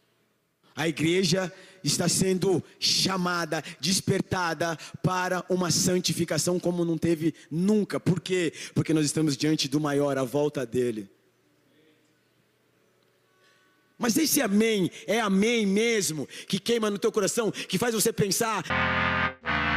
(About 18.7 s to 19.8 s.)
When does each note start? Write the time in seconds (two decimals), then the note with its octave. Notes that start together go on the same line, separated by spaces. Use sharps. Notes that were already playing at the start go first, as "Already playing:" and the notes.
Already playing: F2 C3 F3 G#3 B3
19.43 D#2 C#3 E3 A3 D4